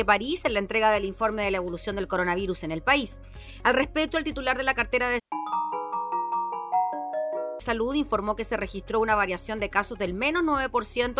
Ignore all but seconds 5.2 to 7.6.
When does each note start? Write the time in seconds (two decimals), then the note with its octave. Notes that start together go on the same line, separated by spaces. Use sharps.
5.32 D#4 G#5 B5
5.46 D#6
5.52 A#5 D6
5.72 G#4 B4 G#5 B5
5.92 A#5 D6
6.12 F4 A#5 D6
6.32 A#5 D6
6.52 A#4 G#5 B5
6.72 F#5 A#5
6.93 D4 D5
7.13 D#5
7.33 F4 G#4 B4 D#5